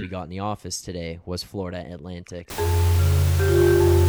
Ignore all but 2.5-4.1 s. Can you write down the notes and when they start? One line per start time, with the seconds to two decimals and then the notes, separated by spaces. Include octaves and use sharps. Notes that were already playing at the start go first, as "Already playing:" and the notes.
2.58 F2 G#4
2.99 C#3
3.40 C#3 G4
3.48 F4
3.56 G4
3.67 G4
3.80 F2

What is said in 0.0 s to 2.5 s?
we got in the office today was Florida Atlantic.